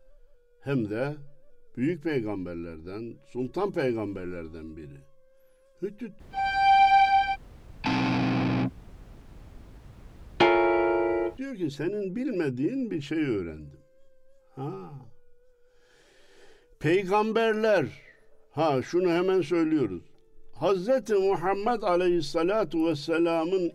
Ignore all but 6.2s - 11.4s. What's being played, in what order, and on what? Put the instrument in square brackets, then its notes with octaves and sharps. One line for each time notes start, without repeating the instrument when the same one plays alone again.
[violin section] G5
[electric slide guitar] B2 F#3 C4 D#4 A5
[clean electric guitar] E4 F4 A4 A#4 C#5 G#5